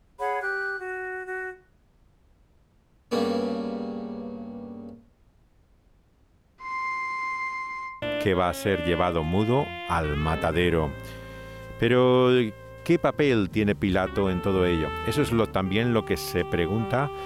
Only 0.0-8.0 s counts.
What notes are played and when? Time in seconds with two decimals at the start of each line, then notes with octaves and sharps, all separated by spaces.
0.19 G#4 C#5 F#5 B5
0.42 G4 F#6
0.78 F#4
1.26 F#4
3.11 G2 C#3 A#3 B3
6.62 C6 C7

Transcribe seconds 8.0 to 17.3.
que va a ser llevado mudo al matadero. Pero ¿Qué papel tiene Pilato en todo ello? Eso es lo, también lo que se pregunta